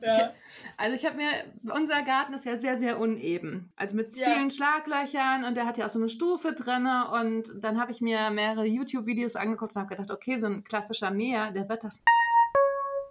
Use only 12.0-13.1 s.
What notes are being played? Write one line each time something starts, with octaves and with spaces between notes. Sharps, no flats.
A#5
C#5